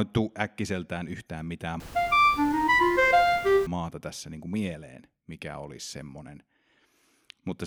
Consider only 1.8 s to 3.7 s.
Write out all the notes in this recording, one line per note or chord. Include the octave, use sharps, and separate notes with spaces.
F5
D6
D4
D#4
B5
F4
C5
F5
G4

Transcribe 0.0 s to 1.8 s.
nyt tule äkkiseltään yhtään mitään